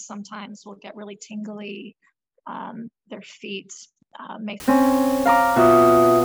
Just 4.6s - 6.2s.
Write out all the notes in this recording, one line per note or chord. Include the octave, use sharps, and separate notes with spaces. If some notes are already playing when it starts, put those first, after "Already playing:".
C4 C#4
F5 A#5 D6
B2 F4 E5 D#6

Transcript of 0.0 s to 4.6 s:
sometimes will get really tingly um, their feet uh, may